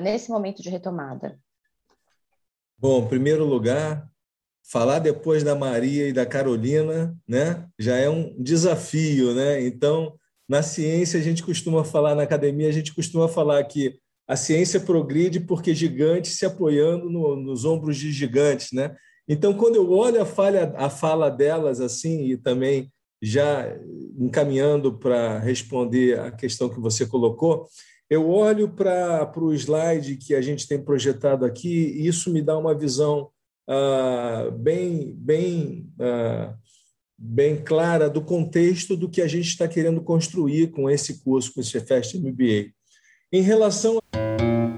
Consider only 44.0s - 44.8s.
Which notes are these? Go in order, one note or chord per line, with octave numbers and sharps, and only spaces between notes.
A2
A#2